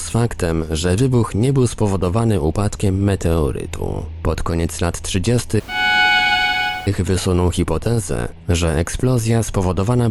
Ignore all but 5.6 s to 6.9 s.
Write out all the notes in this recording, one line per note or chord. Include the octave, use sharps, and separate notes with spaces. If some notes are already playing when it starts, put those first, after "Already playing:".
F#5 G#5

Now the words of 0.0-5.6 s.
z faktem, że wybuch nie był spowodowany upadkiem meteorytu. Pod koniec lat 30.